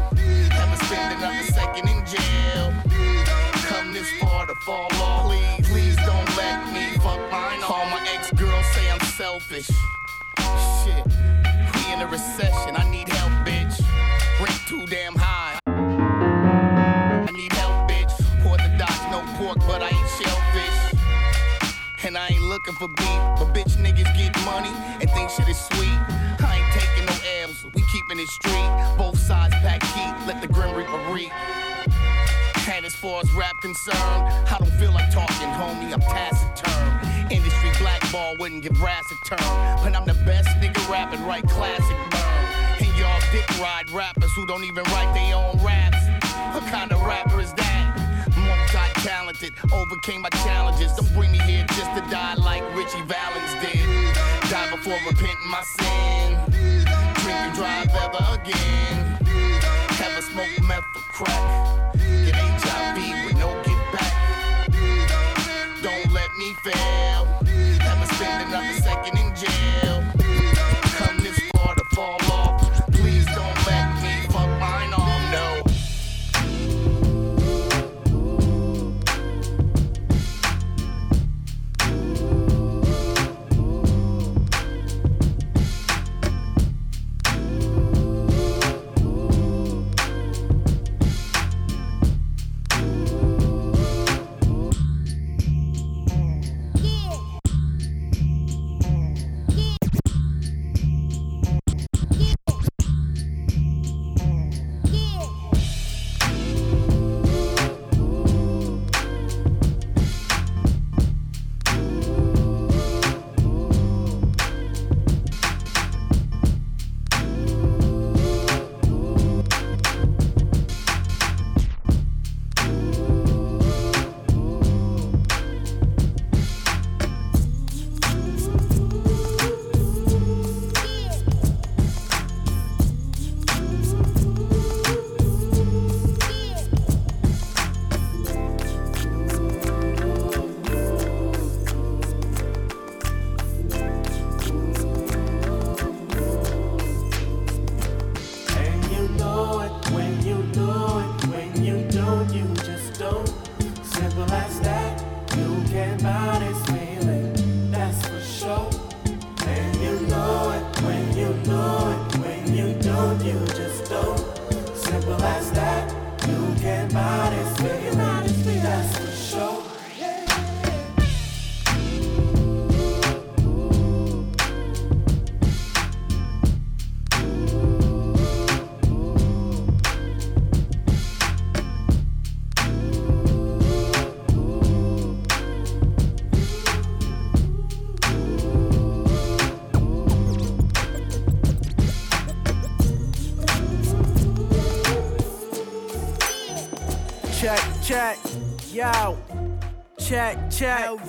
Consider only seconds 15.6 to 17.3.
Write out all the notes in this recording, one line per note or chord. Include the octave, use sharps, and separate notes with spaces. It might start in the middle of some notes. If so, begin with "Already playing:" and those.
F2
F#2
G#2
F3
F#3
F#3
G#3